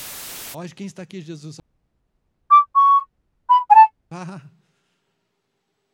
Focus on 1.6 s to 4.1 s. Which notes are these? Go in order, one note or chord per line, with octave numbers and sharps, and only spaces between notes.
D6
C#6
B5
G#5
A5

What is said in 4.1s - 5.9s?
Ah.